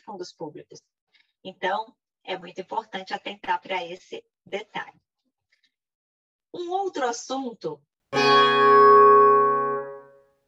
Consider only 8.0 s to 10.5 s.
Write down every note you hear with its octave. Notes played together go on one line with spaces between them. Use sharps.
C#3 B3 G#4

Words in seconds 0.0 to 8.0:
fundos públicos. Então, é muito importante atentar para esse detalhe. Um outro assunto